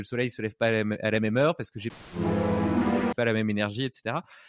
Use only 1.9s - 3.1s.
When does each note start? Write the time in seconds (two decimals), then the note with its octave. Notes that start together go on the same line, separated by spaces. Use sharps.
2.11 F2 G#2 E3
2.71 G3 A#3 B3